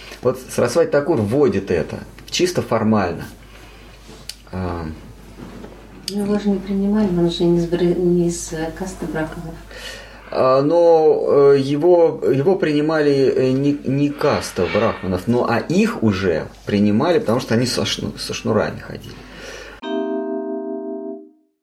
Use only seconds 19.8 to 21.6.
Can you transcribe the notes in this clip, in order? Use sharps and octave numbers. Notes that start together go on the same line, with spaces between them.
A#3 C4 D#4 G4 E5 F5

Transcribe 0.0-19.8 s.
Вот Сарасвати Такур вводит это чисто формально. А, Ну, его же не принимали, он же не из, не из э, касты брахманов. А, Но э, его, его принимали э, не, не каста брахманов, но а их уже принимали, потому что они со, шну- со шнурами ходили.